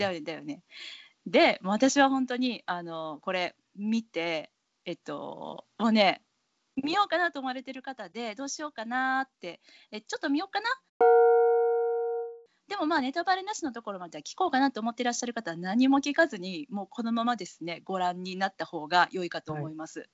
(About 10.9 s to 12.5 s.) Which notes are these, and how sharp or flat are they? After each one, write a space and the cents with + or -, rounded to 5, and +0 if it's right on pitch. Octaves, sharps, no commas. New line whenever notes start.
A#4 +0 F#5 -15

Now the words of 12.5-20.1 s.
でもまあネタバレなしのところまでは聞こうかなと思ってらっしゃる方は何も聞かずにもうこのままですねご覧になった方が良いかと思います。